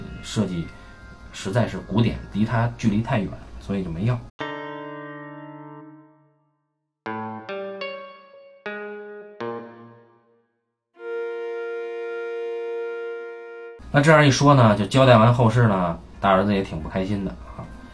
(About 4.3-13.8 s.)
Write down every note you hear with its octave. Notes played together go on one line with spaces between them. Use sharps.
D3 D#4
A2
G3
C#5
G#3
A#2
F4 A#4